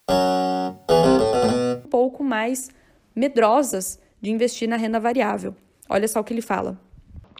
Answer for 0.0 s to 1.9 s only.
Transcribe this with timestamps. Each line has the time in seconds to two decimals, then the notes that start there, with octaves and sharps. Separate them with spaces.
0.09 F#2 F#3
0.89 E2 E3
1.03 C2 C3
1.19 A2
1.33 B2
1.43 A2
1.49 B2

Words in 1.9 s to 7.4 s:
pouco mais medrosas de investir na renda variável. Olha só o que ele fala.